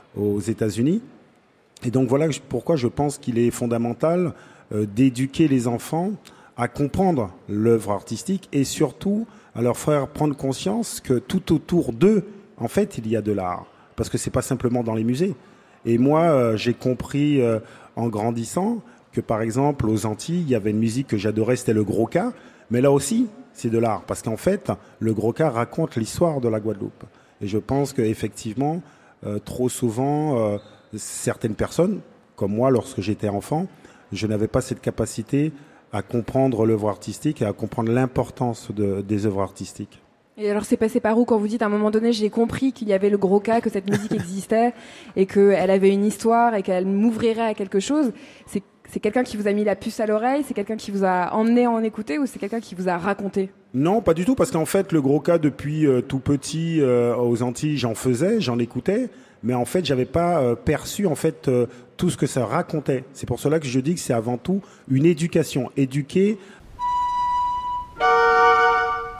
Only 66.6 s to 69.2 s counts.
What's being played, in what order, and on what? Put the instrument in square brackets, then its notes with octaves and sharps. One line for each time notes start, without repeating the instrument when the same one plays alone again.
[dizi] B5
[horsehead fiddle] A#4 [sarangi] F#5 [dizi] D6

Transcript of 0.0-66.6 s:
aux États-Unis. Et donc voilà pourquoi je pense qu'il est fondamental d'éduquer les enfants à comprendre l'œuvre artistique et surtout à leur faire prendre conscience que tout autour d'eux, en fait, il y a de l'art. Parce que c'est pas simplement dans les musées. Et moi, euh, j'ai compris euh, en grandissant que par exemple aux Antilles, il y avait une musique que j'adorais, c'était le gros cas. Mais là aussi, c'est de l'art. Parce qu'en fait, le gros cas raconte l'histoire de la Guadeloupe. Et je pense qu'effectivement, euh, trop souvent, euh, certaines personnes, comme moi lorsque j'étais enfant, je n'avais pas cette capacité à comprendre l'œuvre artistique et à comprendre l'importance de, des œuvres artistiques. Et alors c'est passé par où quand vous dites à un moment donné j'ai compris qu'il y avait le gros cas, que cette musique existait et qu'elle avait une histoire et qu'elle m'ouvrirait à quelque chose? C'est c'est quelqu'un qui vous a mis la puce à l'oreille? C'est quelqu'un qui vous a emmené à en écouter ou c'est quelqu'un qui vous a raconté? Non, pas du tout, parce qu'en fait, le gros cas, depuis euh, tout petit euh, aux Antilles, j'en faisais, j'en écoutais, mais en fait, j'avais pas euh, perçu en fait tout ce que ça racontait. C'est pour cela que je dis que c'est avant tout une éducation, éduquer